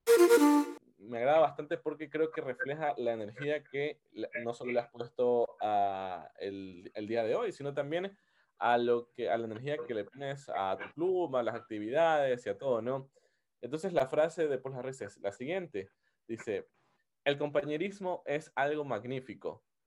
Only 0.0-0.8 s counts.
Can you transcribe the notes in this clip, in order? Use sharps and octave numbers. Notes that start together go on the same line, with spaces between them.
A#4
F4
A#4
D4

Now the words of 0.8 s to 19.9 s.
me agrada bastante porque creo que refleja la energía que no solo le has puesto a el, el, día de hoy, sino también a, lo que, a la energía que le pones a tu club, a las actividades y a todo, ¿no? Entonces la frase de Paul Harris es la siguiente. Dice, el compañerismo es algo magnífico.